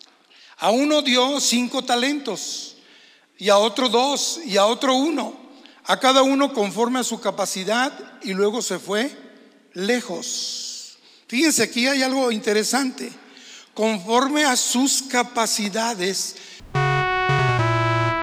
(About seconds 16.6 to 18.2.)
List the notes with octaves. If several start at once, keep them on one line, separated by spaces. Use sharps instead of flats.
C#3 F#4
C#3
C3
B2
A#2 E4